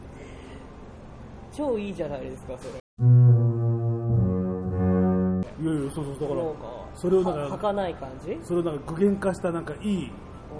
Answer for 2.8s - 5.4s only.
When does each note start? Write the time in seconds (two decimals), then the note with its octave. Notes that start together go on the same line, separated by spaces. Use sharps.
2.99 B2
3.28 A#2
4.13 F#2
4.69 F#2